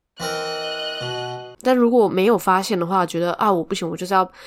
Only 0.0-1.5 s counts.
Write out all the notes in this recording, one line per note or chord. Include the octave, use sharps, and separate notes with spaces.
E3 C4 A#4 D#5 F#6
B2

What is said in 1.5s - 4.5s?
但如果没有发现的话，觉得啊，我不行，我就是要